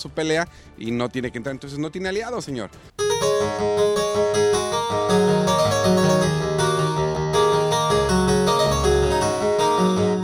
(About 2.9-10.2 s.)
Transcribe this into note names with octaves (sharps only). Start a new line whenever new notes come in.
G#4
A#4
G#3 C#5
G#2
G#2
G#3
G#3 C#5
G#2
G#2 G#4
G#3 F#4
A#3
G#2
F#3 G#4
D#3
A#3 C#5
D#5
G#2
C#5
F#3 D#5
C#5
D#3
C#5
D#2 G#4
D#2
A#3 F#4
D#3
D#2
D#2
A#3 G#4
D#3
A#3 A#4
C#2 G#4
F#3 F#4
C#3 F#4
A#3 D#5
D#5
C#2
C#5
F#3 G#4
C#3
D#4
G#2 F#4
G#2
A#3 D#4
F#3
G#2